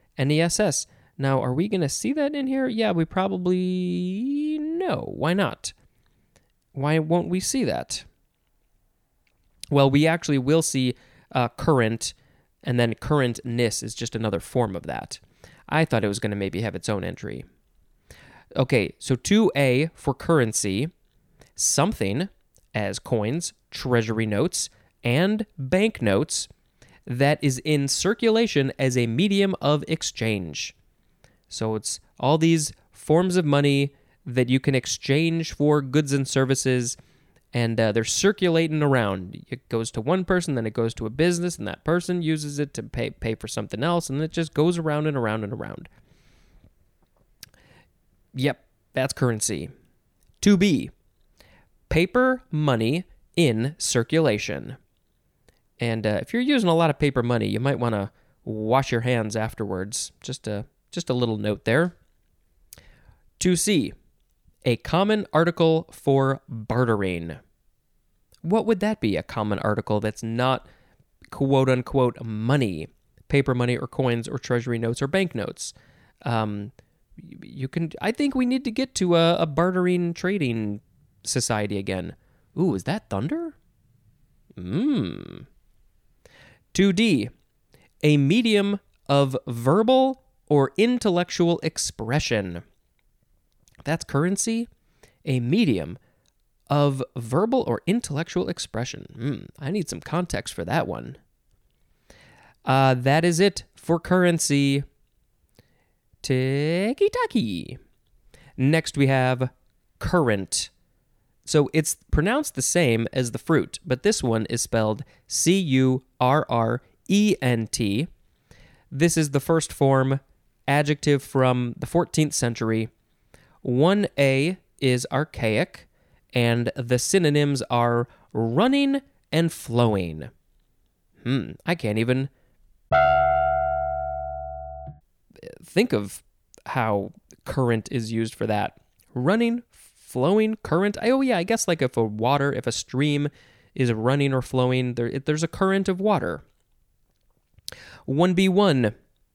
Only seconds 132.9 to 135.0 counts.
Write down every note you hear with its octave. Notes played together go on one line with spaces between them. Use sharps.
C#2 E5 F#5 F6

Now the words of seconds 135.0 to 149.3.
think of how current is used for that. Running, flowing, current. Oh, yeah, I guess like if a water, if a stream is running or flowing, there, there's a current of water. 1B1,